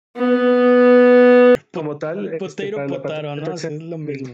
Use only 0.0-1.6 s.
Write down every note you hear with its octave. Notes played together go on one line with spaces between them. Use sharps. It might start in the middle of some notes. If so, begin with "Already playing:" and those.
B3